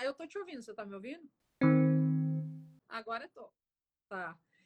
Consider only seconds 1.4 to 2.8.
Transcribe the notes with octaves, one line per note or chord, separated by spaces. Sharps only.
D#3 C4